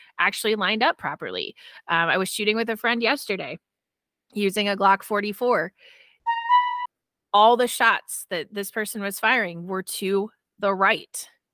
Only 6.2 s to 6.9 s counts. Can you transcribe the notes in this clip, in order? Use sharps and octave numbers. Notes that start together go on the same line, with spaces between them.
A#5
B5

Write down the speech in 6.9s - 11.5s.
All the shots that this person was firing were to the right.